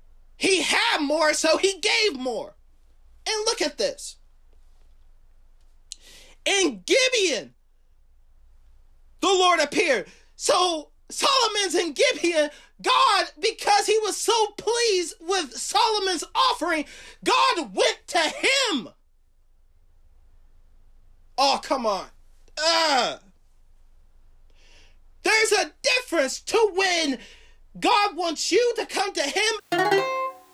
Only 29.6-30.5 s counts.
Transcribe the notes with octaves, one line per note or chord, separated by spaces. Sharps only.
F4
F#4
G#4
G4
C5